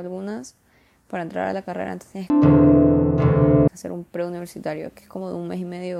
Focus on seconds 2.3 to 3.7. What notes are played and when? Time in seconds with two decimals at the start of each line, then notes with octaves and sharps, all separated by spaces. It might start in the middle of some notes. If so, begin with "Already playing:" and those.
Already playing: C4 D4 E4
2.42 E1 E2 D3
3.18 E1 D2 C3